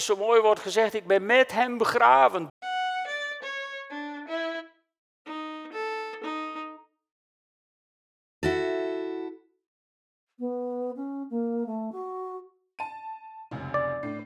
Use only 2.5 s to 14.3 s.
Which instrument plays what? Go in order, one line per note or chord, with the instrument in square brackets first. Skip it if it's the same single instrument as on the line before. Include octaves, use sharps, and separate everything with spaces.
[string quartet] F#5
D5
C#5
D4
E4
[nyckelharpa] D#4
A4
D#4
[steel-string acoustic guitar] E4 F#4 A4
[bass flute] B3
C#4
A#3
A3
F#4
[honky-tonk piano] A5 D#7
F1 C#2 F#2
[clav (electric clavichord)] D5
[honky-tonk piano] A2 D4 C7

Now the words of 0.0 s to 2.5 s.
zo mooi wordt gezegd, ik ben met hem begraven